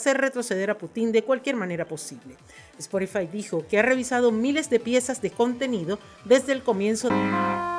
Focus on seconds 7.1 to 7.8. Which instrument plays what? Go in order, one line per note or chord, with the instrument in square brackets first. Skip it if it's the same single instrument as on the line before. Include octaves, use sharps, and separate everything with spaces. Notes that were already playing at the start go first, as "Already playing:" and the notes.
Already playing: [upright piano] G#2 G3 C4
[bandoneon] F4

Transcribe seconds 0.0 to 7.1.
hacer retroceder a Putin de cualquier manera posible. Spotify dijo que ha revisado miles de piezas de contenido desde el comienzo